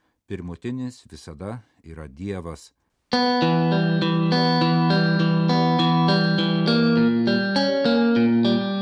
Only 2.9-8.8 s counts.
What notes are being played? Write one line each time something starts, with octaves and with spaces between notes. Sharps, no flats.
B3
E3
G3
E3
B3
E3
G3
E3
B3
E3
G3
E3
A#3
A#2
G3
C#4
A#3
A#2
G3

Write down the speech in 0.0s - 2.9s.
pirmutinis visada yra Dievas,